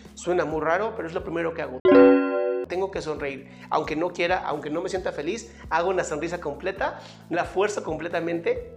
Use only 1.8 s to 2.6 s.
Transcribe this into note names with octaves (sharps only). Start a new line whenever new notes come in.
C#4 F#4 B4 D5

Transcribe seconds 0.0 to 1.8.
Suena muy raro, pero es lo primero que hago.